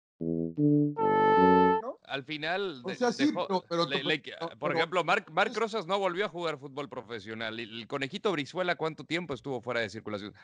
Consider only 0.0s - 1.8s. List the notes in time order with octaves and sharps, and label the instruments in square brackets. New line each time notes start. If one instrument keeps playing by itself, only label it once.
[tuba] E2
D3
[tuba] G1 [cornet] A4
[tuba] F#2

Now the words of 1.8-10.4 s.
¿no? al final, O sea, sí, pero- pero- le- le- pero- por pero- ejemplo, Marc, Marc Rosas no volvió a jugar fútbol profesional. y El conejito Brizuela, ¿cuánto tiempo estuvo fuera de circulación?